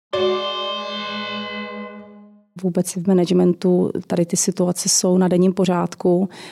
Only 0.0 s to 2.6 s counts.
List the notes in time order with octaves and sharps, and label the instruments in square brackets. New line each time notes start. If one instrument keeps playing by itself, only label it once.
[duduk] G#3 [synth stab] F#4 [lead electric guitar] B4 C6 [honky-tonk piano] D5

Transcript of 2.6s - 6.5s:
vůbec v managementu tady ty situace jsou na denním pořádku